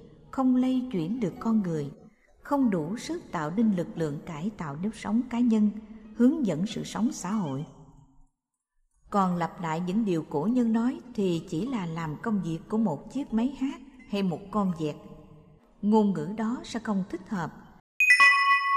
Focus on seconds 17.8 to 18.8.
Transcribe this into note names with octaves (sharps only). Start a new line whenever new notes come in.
D#7
B6
C#6